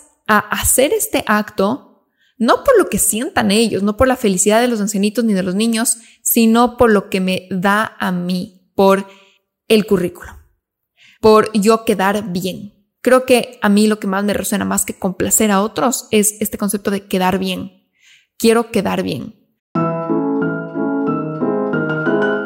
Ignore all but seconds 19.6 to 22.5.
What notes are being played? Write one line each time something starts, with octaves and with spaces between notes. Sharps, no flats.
E3 E6
A3 C#4 E4
E3 F6
A3 C#4 E4
D#3 E6
G#3 C4 E4
D#3 F6
F6
G#3 C4 E4 F#6
F#6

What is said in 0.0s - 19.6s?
hacer este acto no por lo que sientan ellos, no por la felicidad de los ancianitos ni de los niños, sino por lo que me da a mí, por el currículo, por yo quedar bien. Creo que a mí lo que más me resuena más que complacer a otros es este concepto de quedar bien. Quiero quedar bien.